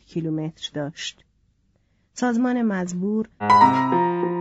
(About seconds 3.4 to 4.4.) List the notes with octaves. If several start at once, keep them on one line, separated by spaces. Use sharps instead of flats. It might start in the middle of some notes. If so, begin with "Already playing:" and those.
Already playing: G#2
B5
C3 A#5
F3
F3